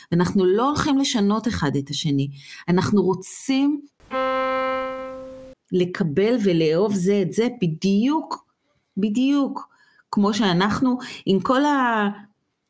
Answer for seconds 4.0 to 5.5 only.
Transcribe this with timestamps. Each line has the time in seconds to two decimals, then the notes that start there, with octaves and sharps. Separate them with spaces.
4.11 C4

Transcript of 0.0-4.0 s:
ואנחנו לא הולכים לשנות אחד את השני, אנחנו רוצים